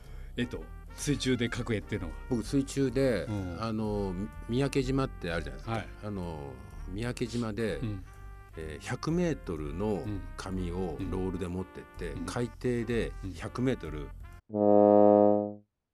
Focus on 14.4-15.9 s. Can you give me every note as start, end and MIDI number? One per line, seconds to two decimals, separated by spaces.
14.52 15.56 44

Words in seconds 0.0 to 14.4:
絵と水中で描く絵っていうのは。僕水中で、うん。あのみ三宅島ってあるじゃないですか、はい。あの三宅島で、うん えー、100メートルの 紙をロールで持ってって、うん。海底で100メートル